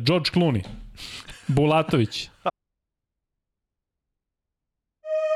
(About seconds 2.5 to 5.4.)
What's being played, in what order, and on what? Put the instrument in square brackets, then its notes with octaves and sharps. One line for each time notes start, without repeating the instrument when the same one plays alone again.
[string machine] D#5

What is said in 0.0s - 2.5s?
George Clooney, Bulatović,